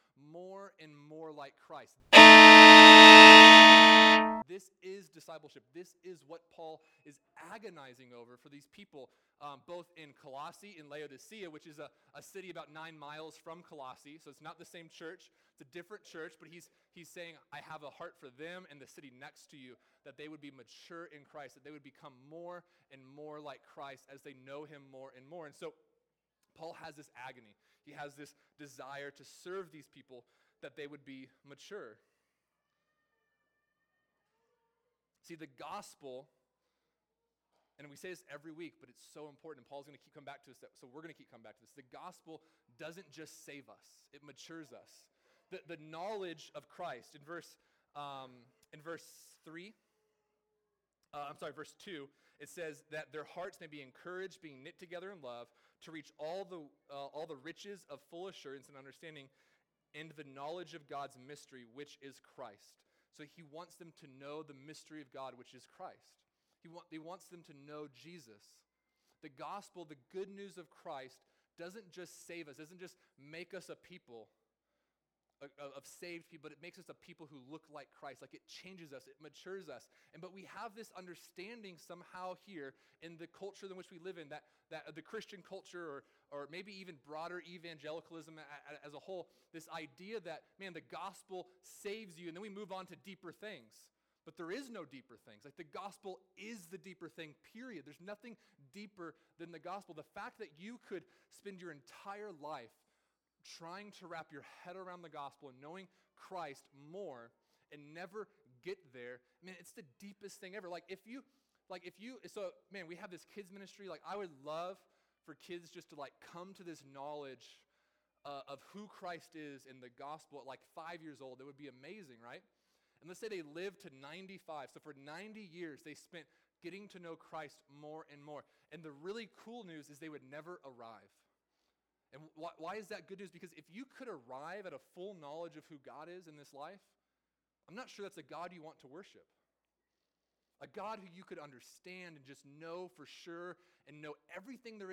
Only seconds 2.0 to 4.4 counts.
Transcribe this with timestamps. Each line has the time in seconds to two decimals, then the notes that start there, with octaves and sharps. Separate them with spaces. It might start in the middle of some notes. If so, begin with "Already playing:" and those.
2.13 A3 D#4